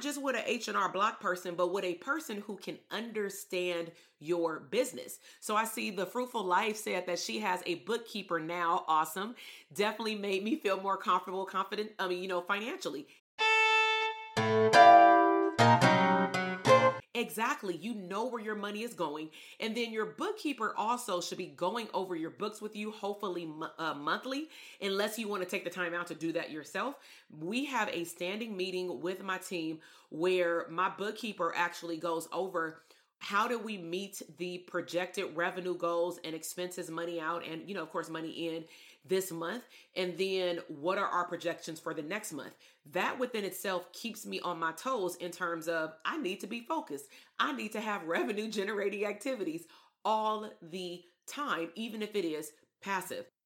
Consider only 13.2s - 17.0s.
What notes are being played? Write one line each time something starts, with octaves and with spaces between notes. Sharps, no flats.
A4
A2 A3
E4 G4 D5 F5
A#2 D#4 A#4 A5
F#3 G3 C#4 D#4
F#3
A#2 D4 A4 C5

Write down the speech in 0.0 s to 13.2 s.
just with an H&R Block person, but with a person who can understand your business. So I see the Fruitful Life said that she has a bookkeeper now. Awesome. Definitely made me feel more comfortable, confident, I mean, you know, financially.